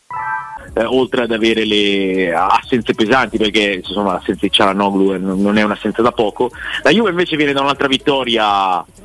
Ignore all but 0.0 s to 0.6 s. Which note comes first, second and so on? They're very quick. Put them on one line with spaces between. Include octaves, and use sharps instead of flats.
B5 E6 A5 D6 G6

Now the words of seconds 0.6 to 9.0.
eh, oltre ad avere le assenze pesanti perché insomma l'assenza di Cialanoglu non è un'assenza da poco. La Juve invece viene da un'altra vittoria